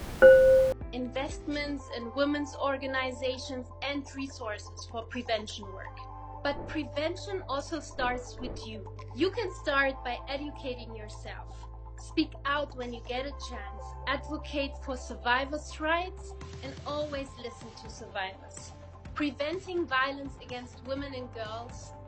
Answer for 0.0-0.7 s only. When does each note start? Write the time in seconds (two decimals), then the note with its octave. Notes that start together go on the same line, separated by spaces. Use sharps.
0.22 C5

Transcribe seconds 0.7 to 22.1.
investments in women's organizations, and resources for prevention work. But prevention also starts with you. You can start by educating yourself. Speak out when you get a chance. Advocate for survivors' rights and always listen to survivors. Preventing violence against women and girls